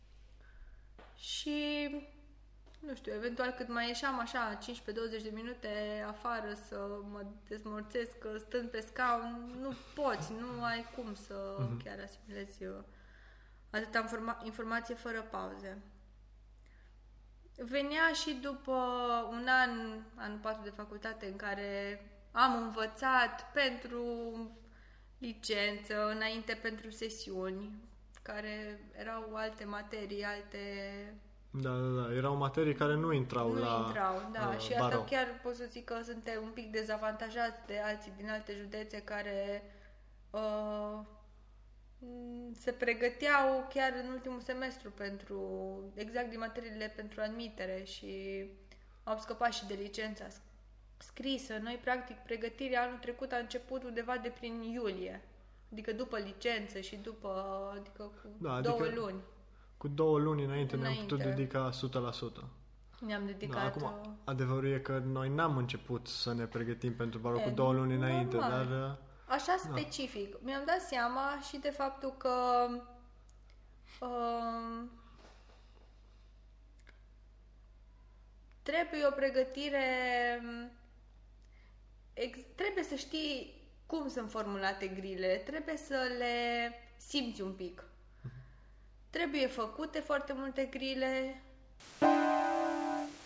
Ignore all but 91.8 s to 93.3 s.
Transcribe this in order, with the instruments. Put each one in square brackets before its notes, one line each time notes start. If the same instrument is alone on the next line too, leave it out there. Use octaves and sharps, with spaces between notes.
[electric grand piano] D4 E4 D#5 F#5 G5 C6